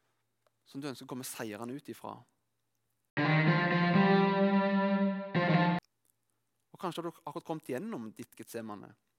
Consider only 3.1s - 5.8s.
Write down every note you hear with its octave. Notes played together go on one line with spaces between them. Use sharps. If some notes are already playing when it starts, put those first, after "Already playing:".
D3
D#3
F3
F3
G3
F3
D#3
F3